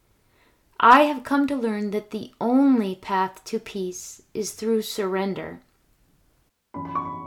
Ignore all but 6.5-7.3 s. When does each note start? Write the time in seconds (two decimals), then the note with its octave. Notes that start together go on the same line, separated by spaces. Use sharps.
6.74 F#2 E3 C#4 E4 B5
6.85 B5
6.95 C#6
7.05 B5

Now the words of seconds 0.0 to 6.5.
I have come to learn that the only path to peace is through surrender.